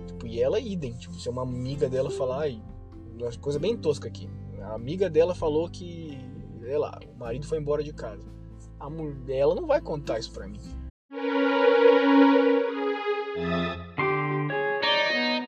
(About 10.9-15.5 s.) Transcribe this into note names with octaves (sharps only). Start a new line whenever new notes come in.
C#4 A#4 B4
G#4
F2 E5 D#6 A6
D3 G4 C6 D6
G#4 C#5
D#4 D5
B3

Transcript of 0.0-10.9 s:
Tipo, e ela idem. Tipo, se uma amiga dela falar, uma coisa bem tosca aqui. A amiga dela falou que, sei lá, o marido foi embora de casa. A mulher, ela não vai contar isso pra mim.